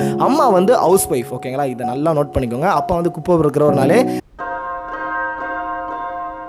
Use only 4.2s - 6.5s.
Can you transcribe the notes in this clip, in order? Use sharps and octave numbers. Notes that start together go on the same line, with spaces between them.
D#4 C5 F5
D#4 C5 F5
D#4 C5 F5
D#4 C5 F5